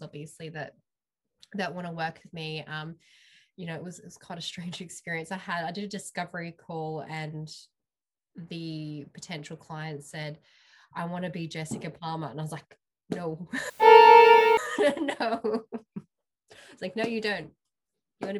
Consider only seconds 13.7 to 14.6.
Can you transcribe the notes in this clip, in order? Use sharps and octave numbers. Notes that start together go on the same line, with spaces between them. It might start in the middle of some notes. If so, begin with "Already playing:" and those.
A4 A#4